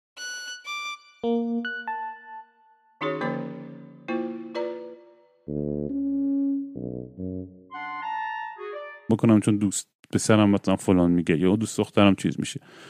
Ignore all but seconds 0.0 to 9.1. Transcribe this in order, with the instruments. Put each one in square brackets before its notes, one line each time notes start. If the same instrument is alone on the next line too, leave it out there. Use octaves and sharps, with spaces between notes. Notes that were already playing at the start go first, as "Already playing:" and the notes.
[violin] F#6
D6
[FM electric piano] A#3
F#6
A5
[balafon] D#3 C#4 D#4 F#4 G#4 C#5
D3 F3 A#3 C#4 C5 D6
A#3 E4 F4 C5
F4 B4 D5 A#5
[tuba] D2
C#4
B1
F#2
[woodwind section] D4 F#5 C6
A5 A#5
F#4 G#4
D5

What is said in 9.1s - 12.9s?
بکنم چون دوست پسرم مثلا فلان میگه یا دوست دخترم چیز میشه.